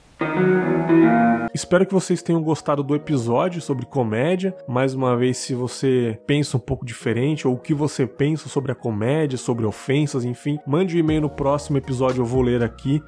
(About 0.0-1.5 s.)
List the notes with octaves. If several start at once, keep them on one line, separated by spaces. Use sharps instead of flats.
D#3
F#3
E2
E3
A#2